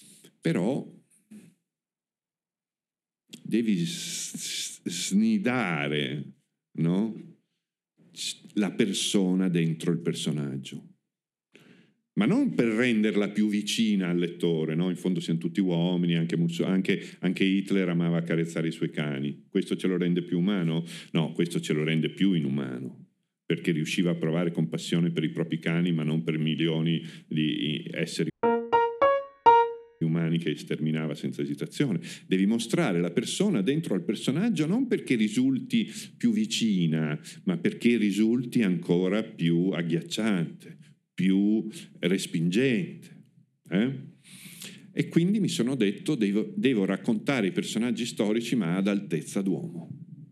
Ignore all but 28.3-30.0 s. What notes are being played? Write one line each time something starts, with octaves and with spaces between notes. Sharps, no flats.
A#3 A#4
A#4 A#5
C#5 C#6
A#4 A#5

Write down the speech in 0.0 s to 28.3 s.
però devi snidare no? La persona dentro il personaggio ma non per renderla più vicina al lettore, no? in fondo siamo tutti uomini, anche, anche, anche, Hitler amava accarezzare i suoi cani, questo ce lo rende più umano? No, questo ce lo rende più inumano, perché riusciva a provare compassione per i propri cani, ma non per milioni di esseri